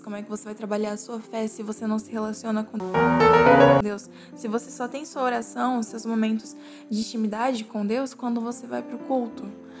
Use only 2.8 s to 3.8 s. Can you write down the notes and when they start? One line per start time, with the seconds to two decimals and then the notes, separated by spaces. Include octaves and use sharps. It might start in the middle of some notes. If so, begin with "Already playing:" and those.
Already playing: F#3
2.94 E2 A#4
3.20 E2 A4
3.33 A#4
3.46 C#3 B4
3.60 C#5